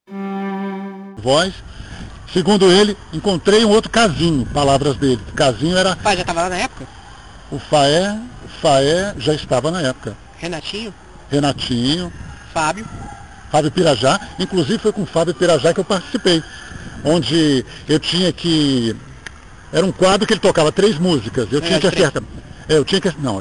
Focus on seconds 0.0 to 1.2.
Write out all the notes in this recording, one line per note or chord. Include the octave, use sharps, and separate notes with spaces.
G3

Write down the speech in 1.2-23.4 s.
voz. Segundo ele, encontrei um outro casinho, palavras dele. O casinho era. O Faé já estava lá na época? O Faé, Faé já estava na época. Renatinho? Renatinho. Fábio. Fábio Pirajá. Inclusive foi com o Fábio Pirajá que eu participei. Onde eu tinha que. Era um quadro que ele tocava três músicas. Eu tinha que acertar. Eu tinha que. Não,